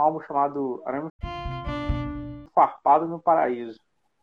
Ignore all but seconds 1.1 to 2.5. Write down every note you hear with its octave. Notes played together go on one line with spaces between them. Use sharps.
D3 F4
C3
B2 D4
B2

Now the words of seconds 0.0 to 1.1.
álbum chamado Arame